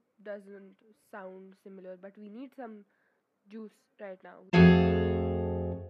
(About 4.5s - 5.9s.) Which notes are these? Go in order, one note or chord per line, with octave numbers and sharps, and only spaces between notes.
F2 A3 F#4 G#4 F5 A5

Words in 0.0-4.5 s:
doesn't sound similar, but we need some juice right now.